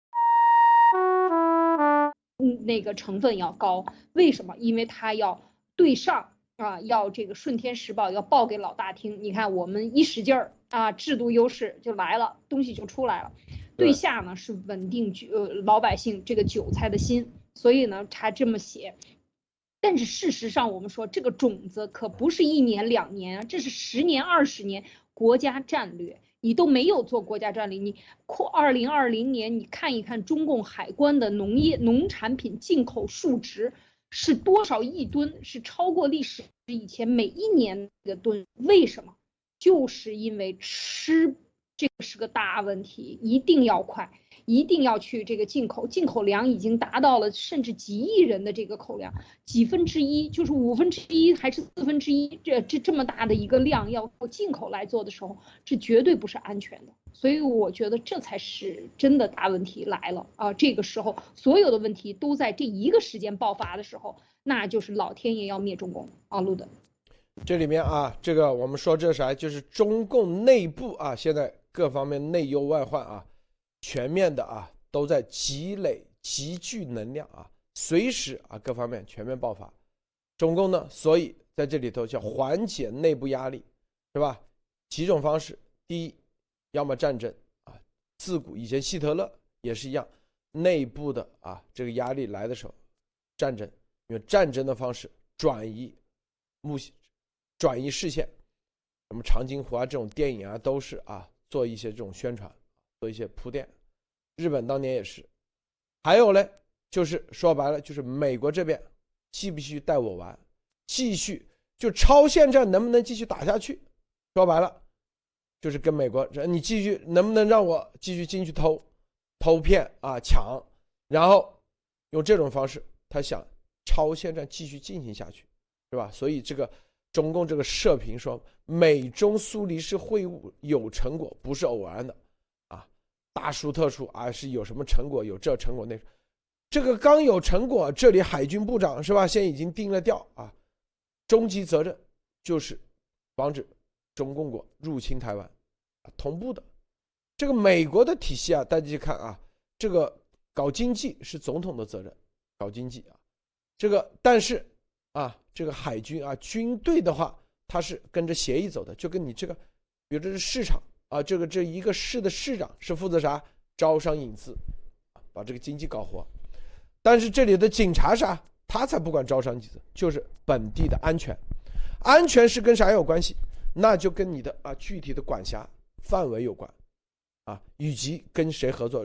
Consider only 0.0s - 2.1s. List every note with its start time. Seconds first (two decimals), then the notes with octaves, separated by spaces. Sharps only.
0.16 A#5
0.93 F#4
1.30 E4
1.77 D4